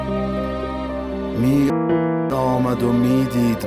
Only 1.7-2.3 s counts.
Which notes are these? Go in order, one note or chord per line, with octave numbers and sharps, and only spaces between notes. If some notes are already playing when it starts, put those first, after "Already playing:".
Already playing: E3 A#3
E3